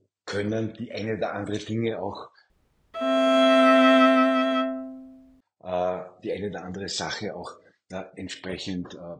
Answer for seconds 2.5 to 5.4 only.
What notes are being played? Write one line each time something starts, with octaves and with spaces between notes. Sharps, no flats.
C4 E5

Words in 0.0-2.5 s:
können, die eine oder andere Dinge auch,